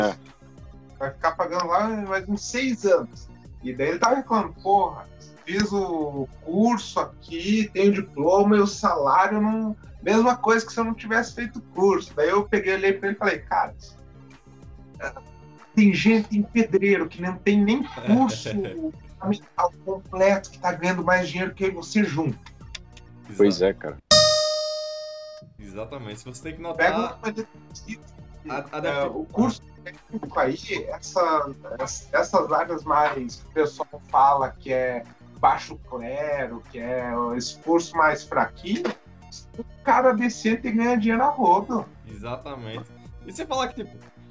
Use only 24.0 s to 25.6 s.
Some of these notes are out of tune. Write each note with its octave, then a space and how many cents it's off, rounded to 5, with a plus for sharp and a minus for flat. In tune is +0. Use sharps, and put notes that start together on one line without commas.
D#5 -20 D#6 +0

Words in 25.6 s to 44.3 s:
Exatamente. Se você tem que Pega notar. uma coisa A, a É, o curso técnico aí, essa, ess- essas áreas mais que o pessoal fala que é baixo clero, que é esse curso mais fraquinho, o cara decente ganha dinheiro a rodo. Exatamente. E você falar que, tipo,